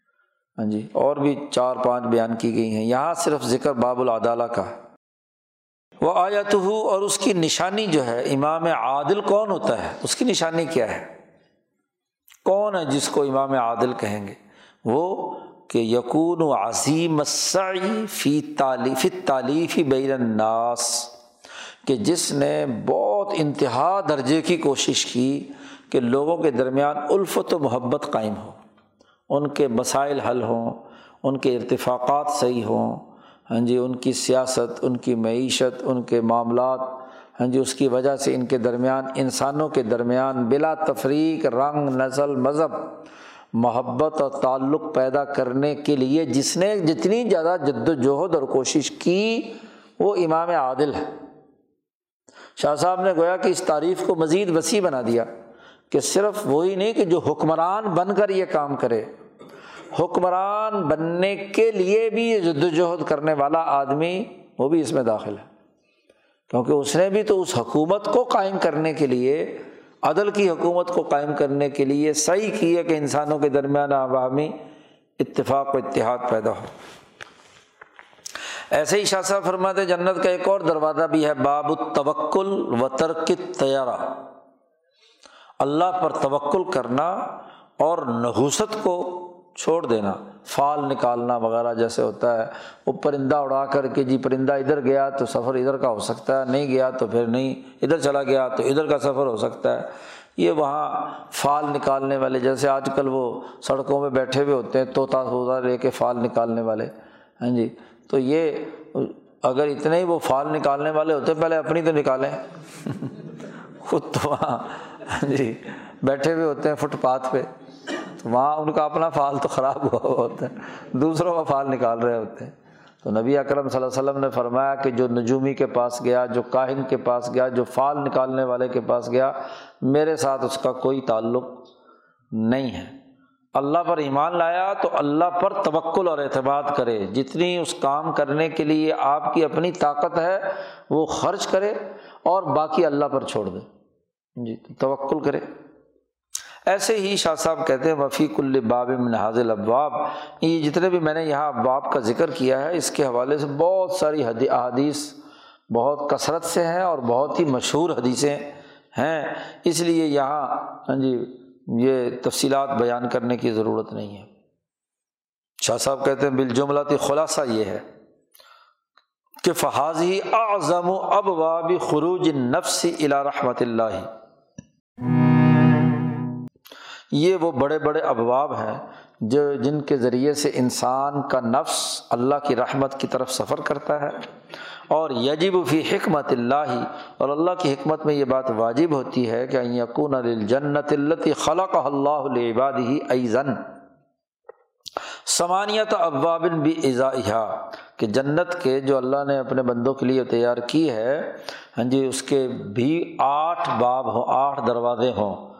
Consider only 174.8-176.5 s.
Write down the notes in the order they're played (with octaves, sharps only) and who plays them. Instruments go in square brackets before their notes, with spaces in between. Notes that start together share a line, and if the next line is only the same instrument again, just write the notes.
[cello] B2 D#3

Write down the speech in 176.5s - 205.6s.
یہ وہ بڑے بڑے ابواب ہیں جو جن کے ذریعے سے انسان کا نفس اللہ کی رحمت کی طرف سفر کرتا ہے۔ اور یجب فی حکمت اللہ، اور اللہ کی حکمت میں یہ بات واجب ہوتی ہے کہ یقون الجنت التی خلق اللہ عباد ہی ایزن سمانیت ابوابن بھی ایزا کہ جنت کے جو اللہ نے اپنے بندوں کے لیے تیار کی ہے ہاں جی اس کے بھی آٹھ باب ہوں، آٹھ دروازے ہوں۔